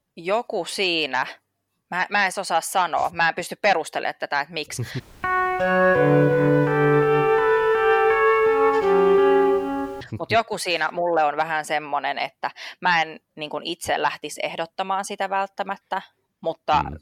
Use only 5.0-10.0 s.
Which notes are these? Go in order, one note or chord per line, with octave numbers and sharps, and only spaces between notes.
F#4
F#3 C#5
D3 B4
D3
G4 A4
G4
B4
G4
C#5
C#4
A4
F#3 G4
C#4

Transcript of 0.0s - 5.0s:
joku siinä, mä, mä en osaa sanoa, mä en pysty perustelemaan tätä, että miksi,